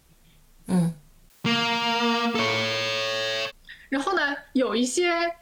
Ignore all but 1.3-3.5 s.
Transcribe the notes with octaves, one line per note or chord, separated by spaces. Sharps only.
A#3
A4 C#5